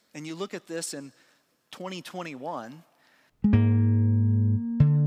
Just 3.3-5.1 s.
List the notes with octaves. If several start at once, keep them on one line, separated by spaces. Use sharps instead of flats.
G#3
G#2 A#3
D3